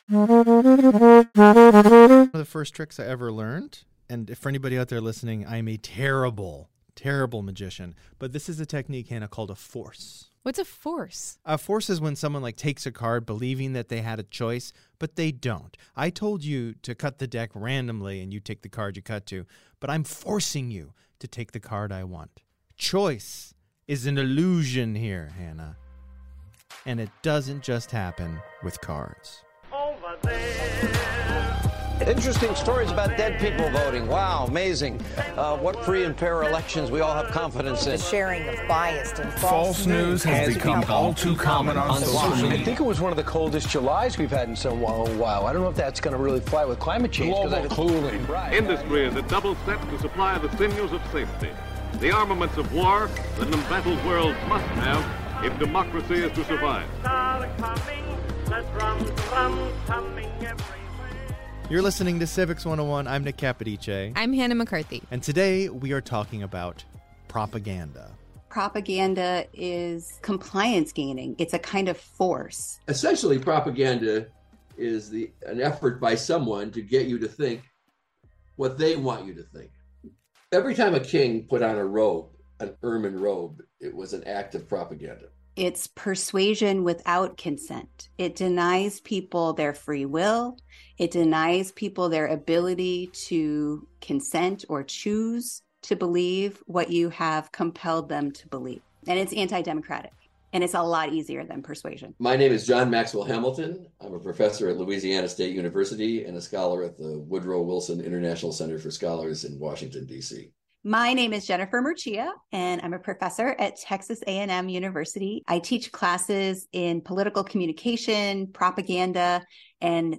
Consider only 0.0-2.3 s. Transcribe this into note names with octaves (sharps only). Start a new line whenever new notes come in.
G#3
A#3
A#3
C4
C#4
C4
G#3
A#3
G#3
A#3
G#3
G#3
A#3
C4